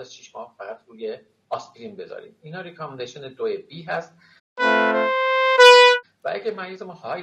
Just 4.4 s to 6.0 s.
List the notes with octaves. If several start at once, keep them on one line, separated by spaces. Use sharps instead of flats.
A3 C4 F4 B4
C5
B4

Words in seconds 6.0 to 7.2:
و اگه مریض ما high